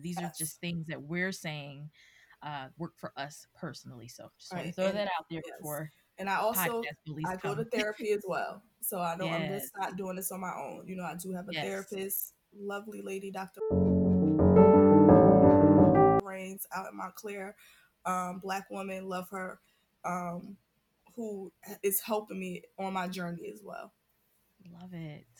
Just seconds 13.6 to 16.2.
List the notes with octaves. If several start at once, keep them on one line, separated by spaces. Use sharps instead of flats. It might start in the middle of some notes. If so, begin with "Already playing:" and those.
Already playing: A4
F#1
F#1
F#2
D#3
F#1
G3 A4
G2
D#3
A1
G3
G2
D#3
A1
G4